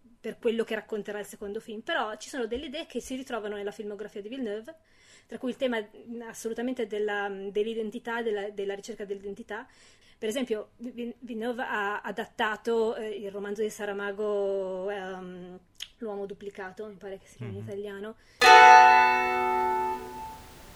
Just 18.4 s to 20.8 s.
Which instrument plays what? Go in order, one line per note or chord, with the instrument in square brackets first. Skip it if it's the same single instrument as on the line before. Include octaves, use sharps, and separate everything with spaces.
[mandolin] B3 F#4 A4